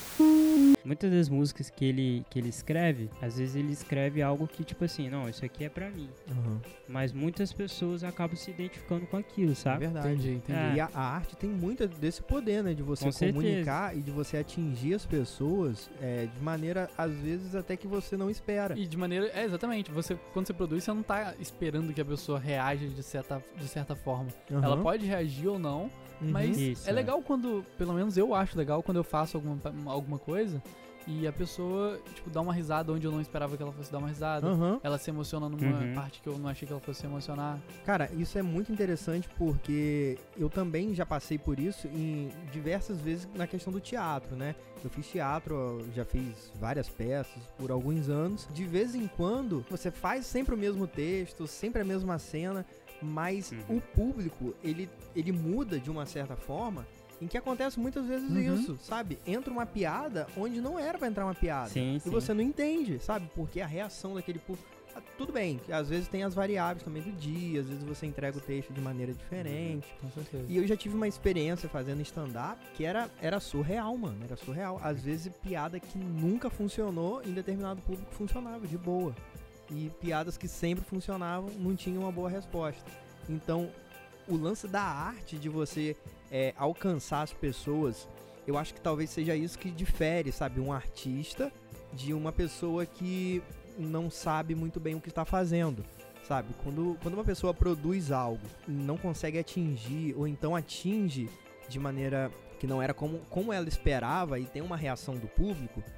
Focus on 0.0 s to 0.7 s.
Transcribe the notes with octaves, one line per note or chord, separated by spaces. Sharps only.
D#4
C#4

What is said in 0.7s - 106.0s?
muitas das músicas que ele, que ele escreve, às vezes ele escreve algo que, tipo assim, não, isso aqui é pra mim. Uhum. Mas muitas pessoas acabam se identificando com aquilo, É sabe? verdade. Entendi, entendi. É. E a, a arte tem muito desse poder, né? De você Com certeza. comunicar e de você atingir as pessoas é, de maneira, às vezes, até que você não espera. E de maneira. É, exatamente. Você, quando você produz, você não tá esperando que a pessoa reaja de certa, de certa forma. Uhum. Ela pode reagir ou não, Uhum. mas Isso, é é. legal quando. Pelo menos eu acho legal quando eu faço alguma, alguma coisa e a pessoa, tipo, dá uma risada onde eu não esperava que ela fosse dar uma risada. Aham. Ela se emociona numa Uhum. parte que eu não achei que ela fosse se emocionar. Cara, isso é muito interessante porque eu também já passei por isso em diversas vezes na questão do teatro, né? Eu fiz teatro, já fiz várias peças por alguns anos. De vez em quando, você faz sempre o mesmo texto, sempre a mesma cena, mas Uhum. o público, ele, ele muda de uma certa forma em que acontece muitas vezes Uhum. isso, sabe? Entra uma piada onde não era pra entrar uma piada. Sim, E sim. você não entende, sabe? Porque a reação daquele público. Ah, Tudo bem, às vezes tem as variáveis também do dia, às vezes você entrega o texto de maneira diferente. Com certeza. E eu já tive uma experiência fazendo stand-up que era, era surreal, mano. Era surreal. Às vezes piada que nunca funcionou em determinado público funcionava, de boa. E piadas que sempre funcionavam não tinham uma boa resposta. Então, o lance da arte de você é, alcançar as pessoas, eu acho que talvez seja isso que difere, sabe? Um artista de uma pessoa que não sabe muito bem o que está fazendo. Sabe, quando, quando uma pessoa produz algo não consegue atingir, ou então atinge de maneira que não era como, como ela esperava e tem uma reação do público,